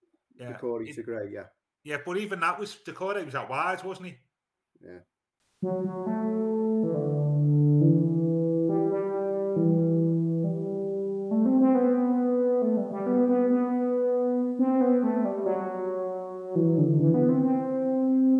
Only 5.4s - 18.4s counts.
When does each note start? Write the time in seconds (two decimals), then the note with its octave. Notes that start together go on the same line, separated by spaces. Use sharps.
5.62 F#3
5.84 F#3
6.06 A3
6.83 E3
6.94 D3
7.81 E3
8.69 G3
8.91 G3
9.56 E3
10.44 G3
11.31 A3
11.46 C4
11.60 C4
11.75 B3
12.62 A3
12.77 G3
12.91 G3
13.06 B3
13.28 B3
13.50 B3
14.59 C4
14.81 B3
15.03 A3
15.25 G3
15.46 F#3
16.55 E3
16.78 D3
16.99 E3
17.14 B3
17.29 C4
17.43 C4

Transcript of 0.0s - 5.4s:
yeah, It- to Gray. Yeah, yeah, but even that was Dakota was out wide, wasn't he? yeah,